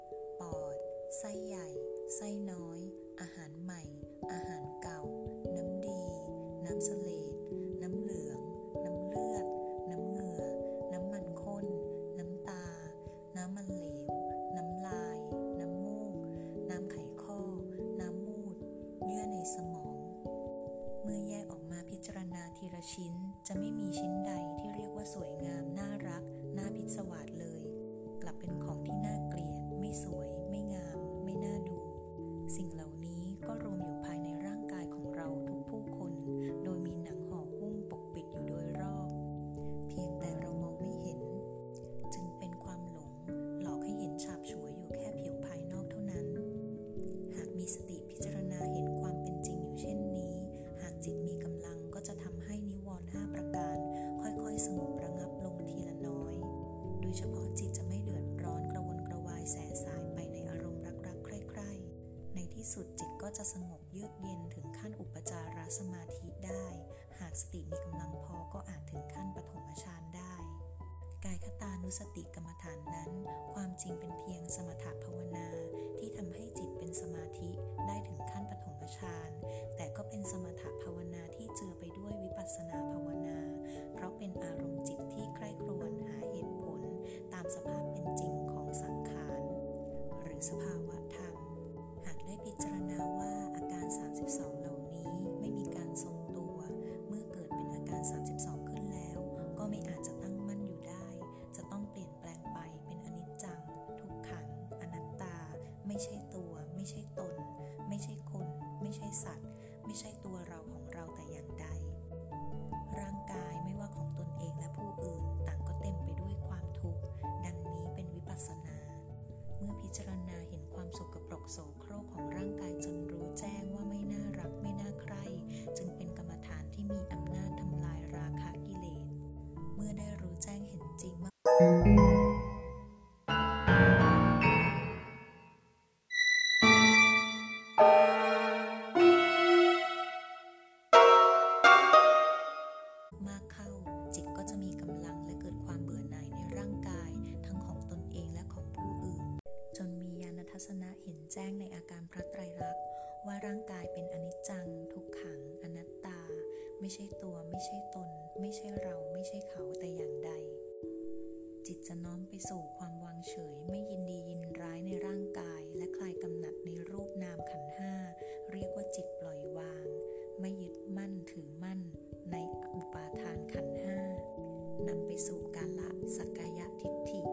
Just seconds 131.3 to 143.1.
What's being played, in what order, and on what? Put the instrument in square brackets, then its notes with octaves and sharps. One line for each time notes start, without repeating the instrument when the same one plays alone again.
[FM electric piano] B4 D#5 G#5 A5
F3
A#1 G#3
C2 B4 B5 C6
[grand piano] D2 B5 E6 F#6 F7
F1 A#1 F#2 A#4 G6
A#1 D#2 C#6
E1 A3 A#5 C#7 D#7 E7
[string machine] B6
[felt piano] A3 [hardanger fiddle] D6
[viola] A3 A#4 [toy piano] A4 D#5 A5 [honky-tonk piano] G5
[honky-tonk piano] F4 E7 [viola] E5 F#5
[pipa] F#4 A#4 C5 E5
F#4 G4 F5
D#5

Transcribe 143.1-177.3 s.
มากๆเข้าจิตก็จะมีกำลังและเกิดความเบื่อหน่ายในร่างกายทั้งของตนเองและของผู้อื่นจนมียาณทัศนะเห็นแจ้งในอาการพระไตรลักษณ์ว่าร่างกายเป็นอนิจจัง ทุกขัง อนัตตาไม่ใช่ตัวไม่ใช่ตนไม่ใช่เราไม่ใช่เขาแต่อย่างใดจิตจะน้อมไปสู่ความวางเฉย ไม่ยินดียินร้ายในร่างกาย